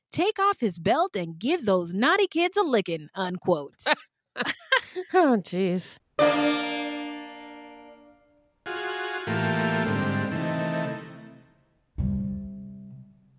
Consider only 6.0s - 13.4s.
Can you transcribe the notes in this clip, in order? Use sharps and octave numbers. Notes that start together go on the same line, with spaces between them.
A#3 D4 D5
F4 F#4 G#4
A2 E3 A3 A#3 F4 G4
G#2 D3 G3 C4
C3 D#3 E3 A3
C3 G3